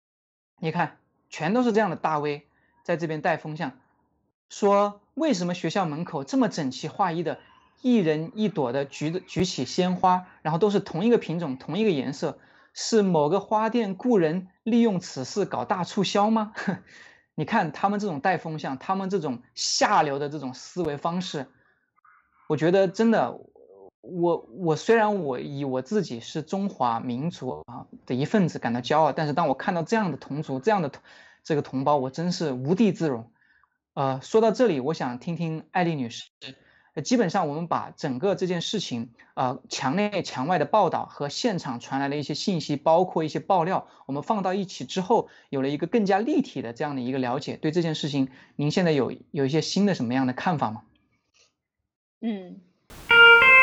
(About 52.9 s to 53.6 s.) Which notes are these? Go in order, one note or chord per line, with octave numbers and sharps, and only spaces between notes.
A#4
C5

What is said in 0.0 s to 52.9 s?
你看全都是这样的大 V 在这边带风向，说为什么学校门口这么整齐划一的？一人一朵的举举起鲜花，然后都是同一个品种、同一个颜色，是某个花店雇人利用此事搞大促销吗？你看他们这种带风向，他们这种下流的这种思维方式，我觉得真的，我我虽然我以我自己是中华民族啊的一份子感到骄傲，但是当我看到这样的同族、这样的这个同胞，我真是无地自容。呃，说到这里，我想听听艾丽女士。基本上，我们把整个这件事情，呃，墙内墙外的报道和现场传来的一些信息，包括一些爆料，我们放到一起之后，有了一个更加立体的这样的一个了解。对这件事情，您现在有有一些新的什么样的看法吗？嗯，